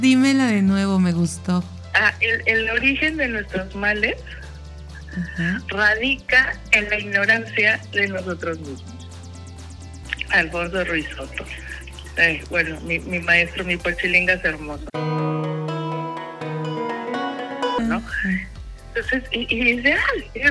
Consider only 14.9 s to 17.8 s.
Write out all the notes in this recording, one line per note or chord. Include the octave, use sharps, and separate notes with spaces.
D#3 B3
F#3
F#3
E4
B3
F#3
D#3 B3
B4
A#3
F#3
B3
C#4 F#4
B3
C#4
B4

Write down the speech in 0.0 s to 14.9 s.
dímela de nuevo, me gustó. Ah, el, origen de nuestros males radica en la ignorancia de nosotros mismos. Alfonso Ruiz Soto bueno, mi, mi maestro, mi porchilinga es hermoso,